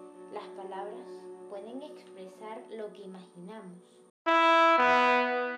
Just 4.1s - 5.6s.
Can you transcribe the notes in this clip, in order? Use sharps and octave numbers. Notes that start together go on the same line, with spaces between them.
E4
B3